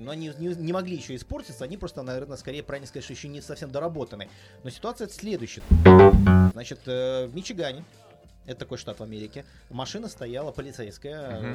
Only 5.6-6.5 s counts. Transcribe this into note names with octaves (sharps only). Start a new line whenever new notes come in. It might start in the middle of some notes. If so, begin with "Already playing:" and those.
E2
F#2
G2
G2
F#2